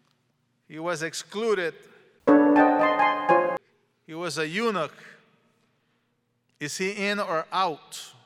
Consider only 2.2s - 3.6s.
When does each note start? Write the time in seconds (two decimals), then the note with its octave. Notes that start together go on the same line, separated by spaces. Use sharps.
2.27 D4 A4 B4 C#5
2.56 C5 D#5 F#5 G5 A5
2.79 D#5 A5 C6
2.99 G#5 C6
3.29 F4 C5 C#5 G#5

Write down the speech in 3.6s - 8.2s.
He was a eunuch. Is he in or out?